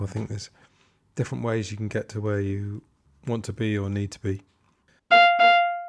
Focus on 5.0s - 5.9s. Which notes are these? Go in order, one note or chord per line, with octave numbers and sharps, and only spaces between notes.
F5
F5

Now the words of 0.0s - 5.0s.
I think there's different ways you can get to where you want to be or need to be.